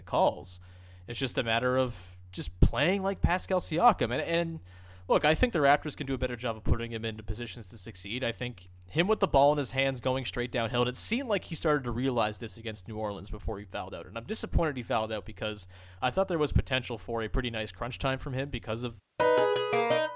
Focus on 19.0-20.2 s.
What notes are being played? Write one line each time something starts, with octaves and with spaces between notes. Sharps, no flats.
D#4 B4
G#4
G#4
A#3
D#4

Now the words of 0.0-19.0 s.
calls. It's just a matter of just playing like Pascal Siakam. And, and look, I think the Raptors can do a better job of putting him into positions to succeed. I think him with the ball in his hands going straight downhill, and it seemed like he started to realize this against New Orleans before he fouled out. And I'm disappointed he fouled out because I thought there was potential for a pretty nice crunch time from him because of